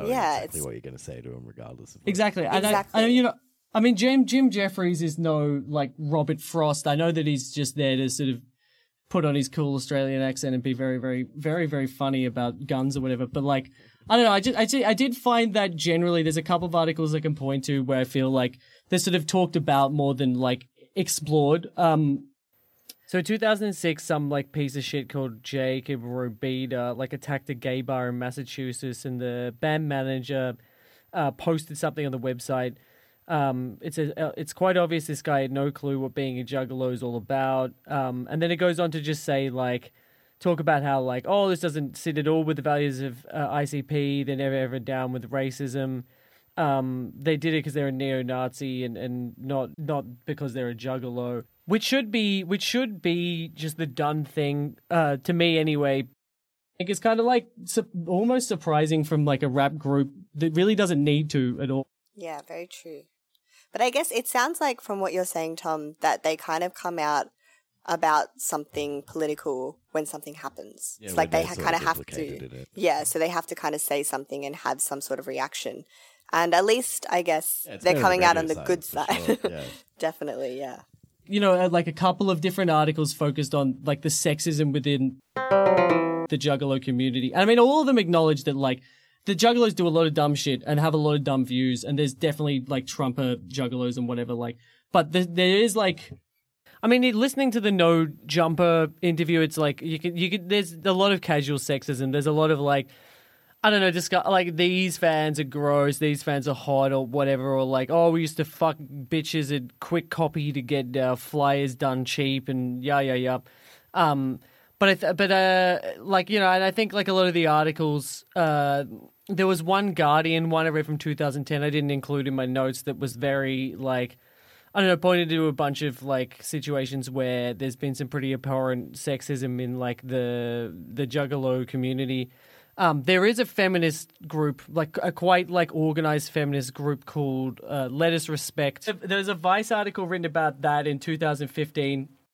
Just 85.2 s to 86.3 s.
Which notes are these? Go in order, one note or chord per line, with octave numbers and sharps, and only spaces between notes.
C4
G3
F#3
F3
E3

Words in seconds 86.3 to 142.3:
the Juggalo community. And I mean, all of them acknowledge that like the Juggalos do a lot of dumb shit and have a lot of dumb views, and there's definitely like Trumper Juggalos and whatever. Like, but there, there is like. I mean, listening to the No Jumper interview, it's like you can you can. There's a lot of casual sexism. There's a lot of like, I don't know, just like these fans are gross, these fans are hot or whatever, or like, oh, we used to fuck bitches at quick copy to get uh, flyers done cheap and yeah, yeah, yeah. Um, but I th- but uh, like you know, and I think like a lot of the articles, uh, there was one Guardian one I read from 2010. I didn't include in my notes that was very like. I don't know, pointed to a bunch of like situations where there's been some pretty abhorrent sexism in like the the Juggalo community. Um, there is a feminist group, like a quite like organized feminist group called uh, Let Us Respect. There's a Vice article written about that in 2015.